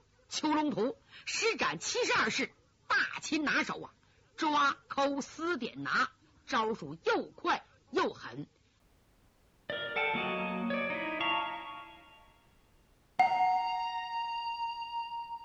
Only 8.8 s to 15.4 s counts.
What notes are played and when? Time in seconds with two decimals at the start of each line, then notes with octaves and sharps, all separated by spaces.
9.70 A#4 D5
9.96 A4 F#5 G5 A5
10.14 F#3 A#3 F#4 D#5
10.70 C#5 D5
10.90 D#4 E4
11.20 F5 A5 A#5 C#6
13.19 F#5 A#5